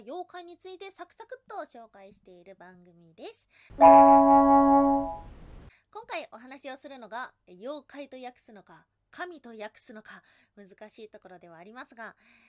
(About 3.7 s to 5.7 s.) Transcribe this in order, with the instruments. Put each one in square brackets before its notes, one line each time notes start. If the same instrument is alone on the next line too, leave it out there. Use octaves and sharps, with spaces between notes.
[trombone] C#4 [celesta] E5 G#5 B5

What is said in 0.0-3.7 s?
妖怪についてサクサクっと紹介している番組です。